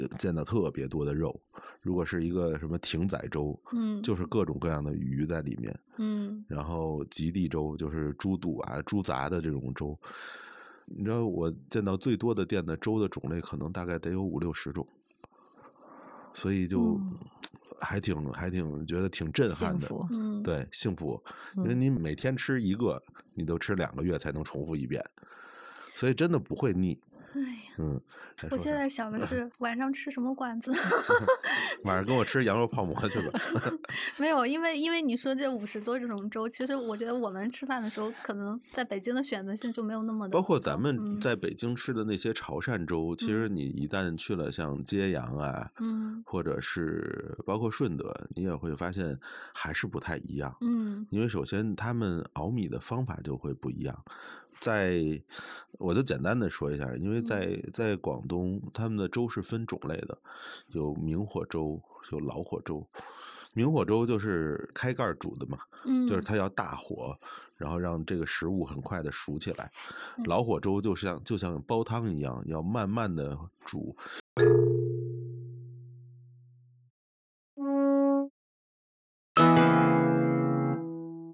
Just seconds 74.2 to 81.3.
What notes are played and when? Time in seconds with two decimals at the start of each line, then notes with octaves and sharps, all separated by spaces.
74.37 B2 F4 G#4 A4
77.59 C#4
79.37 E3 B3 D#5 E6
79.56 C#3 A#3 C4 B4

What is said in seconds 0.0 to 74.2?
见到特别多的肉。如果是一个什么艇仔粥，嗯，就是各种各样的鱼在里面，嗯，然后极地粥就是猪肚啊、猪杂的这种粥。你知道我见到最多的店的粥的种类，可能大概得有五六十种，所以就还挺还挺觉得挺震撼的，嗯，对，幸福，因为你每天吃一个，你都吃两个月才能重复一遍。所以真的不会腻。哎呀，嗯，我现在想的是 晚上吃什么馆子？晚上跟我吃羊肉泡馍去吧。没有，因为因为你说这五十多这种粥，其实我觉得我们吃饭的时候，可能在北京的选择性就没有那么的。包括咱们在北京吃的那些潮汕粥，其实你一旦去了像揭阳啊，嗯，或者是包括顺德，你也会发现还是不太一样。嗯，因为首先他们熬米的方法就会不一样。在，我就简单的说一下，因为在在广东，他们的粥是分种类的，有明火粥，有老火粥。明火粥就是开盖煮的嘛，嗯，就是它要大火，然后让这个食物很快的熟起来。老火粥就像就像煲汤一样，要慢慢的煮，